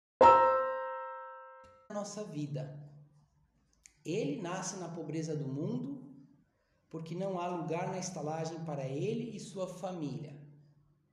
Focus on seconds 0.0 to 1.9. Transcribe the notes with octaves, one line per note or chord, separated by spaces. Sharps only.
C5 A#5 E6